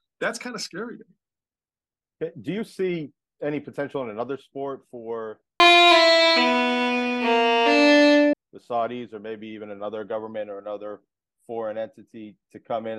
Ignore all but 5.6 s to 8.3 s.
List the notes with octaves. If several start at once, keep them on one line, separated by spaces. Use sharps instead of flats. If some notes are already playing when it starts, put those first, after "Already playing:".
Already playing: F4
E4
B3
A#3
D4